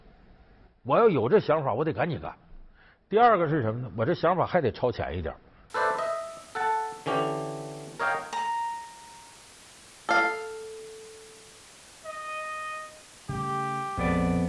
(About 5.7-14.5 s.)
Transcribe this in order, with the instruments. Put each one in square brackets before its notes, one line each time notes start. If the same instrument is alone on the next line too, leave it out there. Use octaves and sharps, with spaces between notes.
[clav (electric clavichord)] A4 B4 C5 D5 E5
D#5 E5
A4 F#5 A5
D3 E3 C#4 G4
A#4 C#5 D#5 F5 G5
[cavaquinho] A#5
[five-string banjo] A4 F5
[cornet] D#5
[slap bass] C#3 G3 A3 [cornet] G4
[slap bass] A#1 G#3 [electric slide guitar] F2 B3 D5